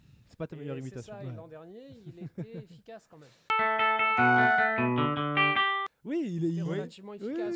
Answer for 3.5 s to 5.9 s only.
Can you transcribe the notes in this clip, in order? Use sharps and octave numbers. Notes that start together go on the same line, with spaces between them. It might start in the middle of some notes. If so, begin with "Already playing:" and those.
Already playing: A4
A3
A4
A4
B2 F#5
A3
A3
B2
D3
D3
G4
G4